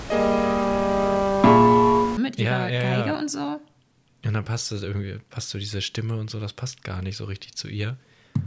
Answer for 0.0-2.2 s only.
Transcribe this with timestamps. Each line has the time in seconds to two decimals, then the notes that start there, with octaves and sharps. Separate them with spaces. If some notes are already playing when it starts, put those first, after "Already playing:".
0.10 G3 A#3 G#4 D#5
1.44 A#2 G#4 E5 A5 B5 C#6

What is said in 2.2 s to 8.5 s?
Mit ihrer ja, ja, Geige und so. Und dann passt das irgendwie, passt so diese Stimme und so, das passt gar nicht so richtig zu ihr.